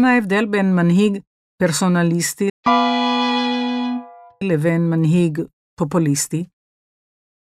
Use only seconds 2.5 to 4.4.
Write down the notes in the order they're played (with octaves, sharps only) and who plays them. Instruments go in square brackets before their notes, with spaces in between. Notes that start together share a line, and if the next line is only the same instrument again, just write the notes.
[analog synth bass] B3 [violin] B4 G#5 [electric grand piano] F5 B5 D6